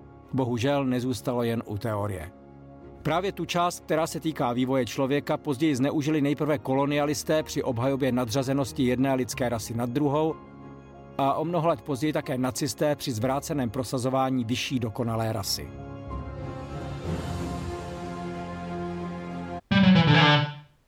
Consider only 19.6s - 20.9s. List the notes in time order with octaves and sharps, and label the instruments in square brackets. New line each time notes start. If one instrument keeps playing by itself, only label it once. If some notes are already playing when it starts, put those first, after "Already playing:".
[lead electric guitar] G3
F#3
E3
D3
E3
D3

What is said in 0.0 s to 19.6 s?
Bohužel nezůstalo jen u teorie. Právě tu část, která se týká vývoje člověka, později zneužili nejprve kolonialisté při obhajobě nadřazenosti jedné lidské rasy nad druhou a o mnoho let později také nacisté při zvráceném prosazování vyšší dokonalé rasy.